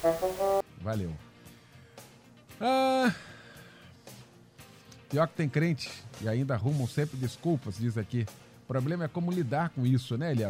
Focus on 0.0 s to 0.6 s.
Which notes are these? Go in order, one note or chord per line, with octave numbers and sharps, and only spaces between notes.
E3
F#3
G3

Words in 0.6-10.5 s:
Valeu. Ah, pior que tem crente e ainda arrumam sempre desculpas, diz aqui. O problema é como lidar com isso, né, Eliel?